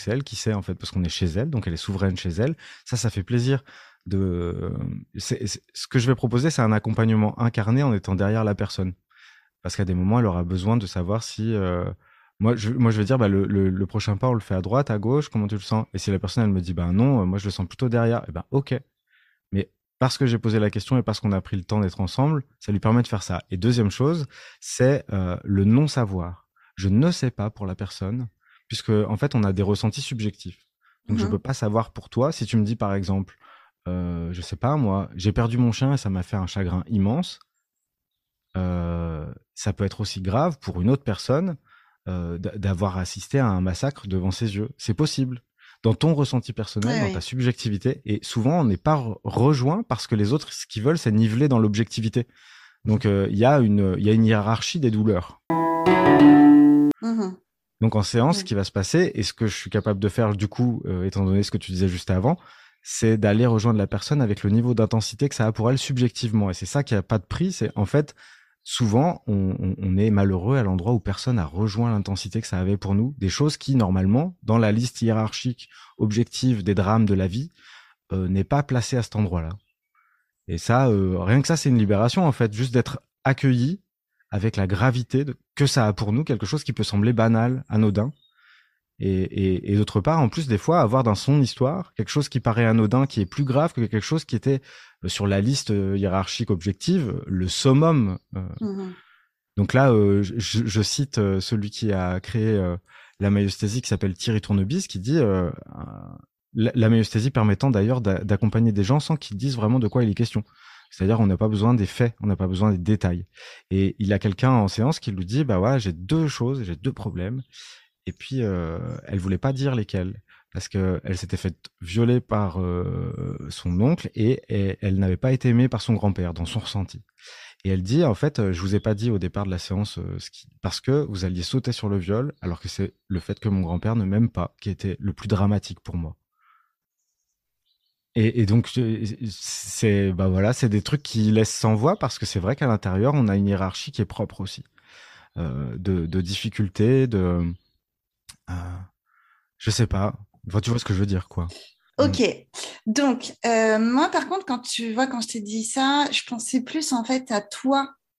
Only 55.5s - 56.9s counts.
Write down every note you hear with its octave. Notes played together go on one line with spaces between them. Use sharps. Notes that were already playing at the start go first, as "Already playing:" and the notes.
Already playing: E3
E3 F#3
D3
D3